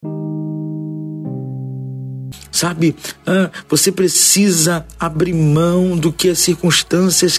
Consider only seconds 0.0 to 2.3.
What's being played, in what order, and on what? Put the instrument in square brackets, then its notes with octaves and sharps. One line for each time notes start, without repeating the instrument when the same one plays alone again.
[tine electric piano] D#3 G#3 D#4 G4
C3 G3 C4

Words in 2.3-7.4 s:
Sabe, ah, você precisa abrir mão do que as circunstâncias